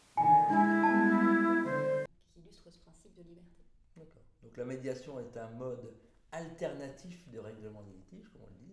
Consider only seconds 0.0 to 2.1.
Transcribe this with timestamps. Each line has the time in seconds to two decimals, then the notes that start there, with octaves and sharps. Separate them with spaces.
0.17 A#2 D3 D#3 G#5
0.50 G#3 D4 E4
0.83 G3 G#3 B3 A5
1.65 D3 C5